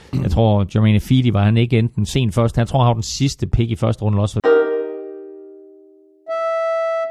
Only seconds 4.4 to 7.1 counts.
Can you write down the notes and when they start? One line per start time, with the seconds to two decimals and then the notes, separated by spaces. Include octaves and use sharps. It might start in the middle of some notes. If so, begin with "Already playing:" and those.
4.44 D#4 G4 A#4
6.29 E5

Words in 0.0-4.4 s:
jeg tror, Jermaine Fidi var han ikke enten sen først. Jeg tror, han har den sidste pick i første runde også.